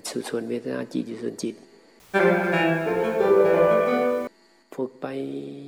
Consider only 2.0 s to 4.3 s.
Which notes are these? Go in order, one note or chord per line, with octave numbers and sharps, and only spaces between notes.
G3
F3
F3
E3
F3 A4 C5
A3
G3 G4 B4
B4 D5
E3
F3 B4 D5
A3
B3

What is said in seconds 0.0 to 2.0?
ส่วนเวทนาจิตอยู่ส่วนจิต